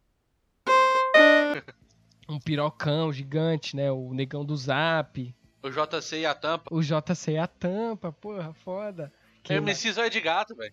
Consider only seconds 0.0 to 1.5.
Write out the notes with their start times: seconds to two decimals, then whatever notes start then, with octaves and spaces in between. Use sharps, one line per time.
0.66 C5
1.14 D4 D#5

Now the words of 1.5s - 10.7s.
um pirocão gigante, né, o negão do Zap, O JC e a tampa. o JC a tampa, porra, foda. Que É MC Zóio de gato, velho.